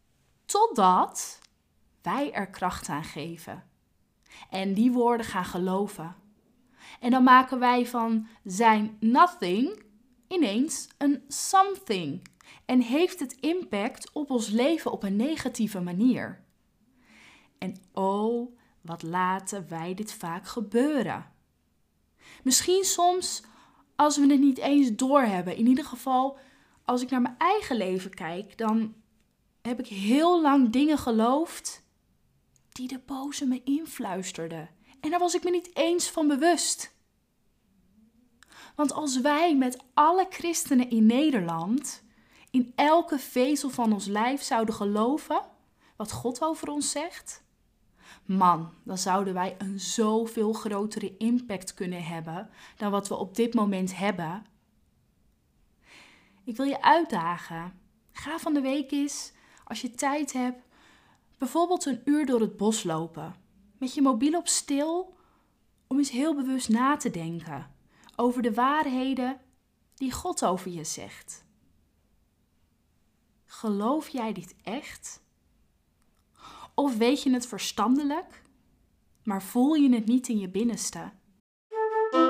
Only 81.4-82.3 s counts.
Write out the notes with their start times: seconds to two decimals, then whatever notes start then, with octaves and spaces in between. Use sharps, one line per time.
81.72 A4
81.89 A4
82.13 C4 E4